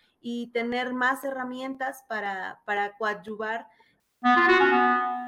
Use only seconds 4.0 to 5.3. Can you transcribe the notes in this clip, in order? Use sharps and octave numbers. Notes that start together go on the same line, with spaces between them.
B3
F4
F#4
C#4
B3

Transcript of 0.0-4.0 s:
y tener más herramientas para, para coadyuvar